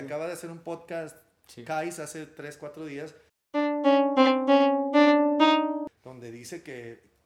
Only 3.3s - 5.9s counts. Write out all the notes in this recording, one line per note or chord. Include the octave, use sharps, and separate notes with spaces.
D4
C#4
C4
C#4
D4
D#4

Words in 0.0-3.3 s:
acaba de hacer un podcast. Kais, hace 3, 4 días,